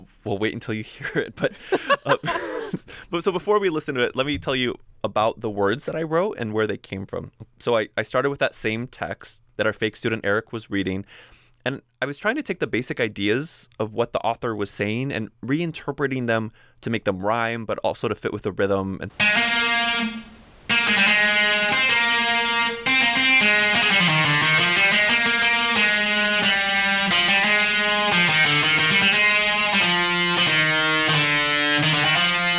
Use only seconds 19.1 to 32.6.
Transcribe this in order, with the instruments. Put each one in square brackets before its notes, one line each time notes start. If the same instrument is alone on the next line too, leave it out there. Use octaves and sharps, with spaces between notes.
[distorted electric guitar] G#3
A#3
A#3
G#3
G3
G#3
C4
A#3
C4
A#3
C4
G#3
A#3
G#3
G3
F3
D#3
D3
D#3
F3
G3
G#3
A#3
A#3
A#3
G#3
G3
F3
G3
G#3
F3
D#3
D3
D#3
D#3
G3
G3
G#3
G3
F3
F3
D#3
D#3
D3
D#3
D3
D#3
F3